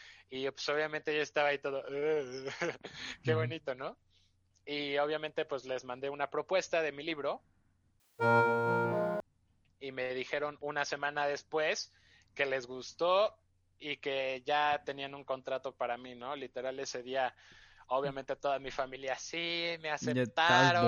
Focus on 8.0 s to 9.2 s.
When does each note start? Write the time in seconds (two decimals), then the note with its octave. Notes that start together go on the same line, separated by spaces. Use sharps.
8.20 A#2 A#4
8.43 A#2
8.67 F3
8.90 G#3